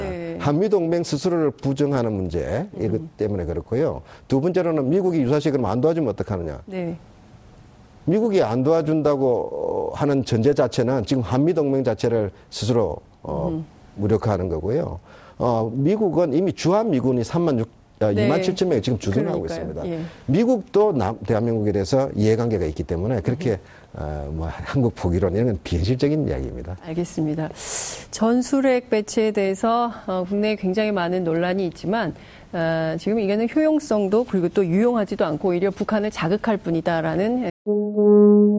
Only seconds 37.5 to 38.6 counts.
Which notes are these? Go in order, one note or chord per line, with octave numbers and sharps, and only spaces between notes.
G#3
G#3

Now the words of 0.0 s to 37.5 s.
네. 한미 동맹 스스로를 부정하는 문제 이것 때문에 그렇고요. 두 번째로는 미국이 유사시 그럼 안 도와주면 어떡하느냐? 네. 미국이 안 도와준다고 하는 전제 자체는 지금 한미 동맹 자체를 스스로 어, 음. 무력화하는 거고요. 어, 미국은 이미 주한 미군이 3만 6, 아, 네. 2만 7천 명이 지금 주둔하고 있습니다. 예. 미국도 남, 대한민국에 대해서 이해관계가 있기 때문에 그렇게 음. 어, 뭐 한국 포기론 이런 건 비현실적인 이야기입니다. 알겠습니다. 전술핵 배치에 대해서 어, 국내에 굉장히 많은 논란이 있지만 어, 지금 이게는 효용성도 그리고 또 유용하지도 않고 오히려 북한을 자극할 뿐이다라는